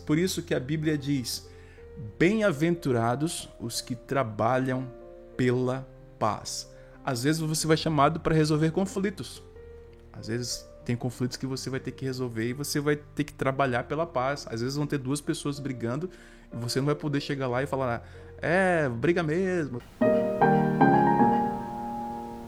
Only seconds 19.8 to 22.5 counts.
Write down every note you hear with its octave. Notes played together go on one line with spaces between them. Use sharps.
A#2 G3 A#3 D#5
D#3 G3 A#3 G5
C#3 F3 G#3 G5
G#5
A#5
A#2 G3 A#3 G#5
G#5